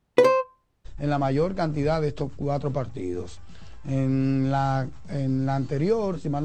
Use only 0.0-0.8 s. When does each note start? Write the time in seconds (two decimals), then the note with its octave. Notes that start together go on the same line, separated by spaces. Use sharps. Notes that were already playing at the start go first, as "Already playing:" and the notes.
0.18 B4
0.24 C5